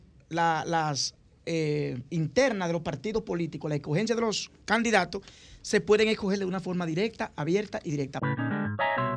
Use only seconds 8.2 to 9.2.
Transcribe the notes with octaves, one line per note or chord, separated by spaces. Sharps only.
A2 C#3 B4
A#2 D3 C#4 D#4
D3 G3 G#3 B3
G#2
C#5 D#5 E5 G#5 A#5
C2 B2 C#5 E5 C6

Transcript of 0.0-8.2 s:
la- las eh, internas de los partidos políticos, la escogencia de los candidatos, se pueden escoger de una forma directa, abierta y directa.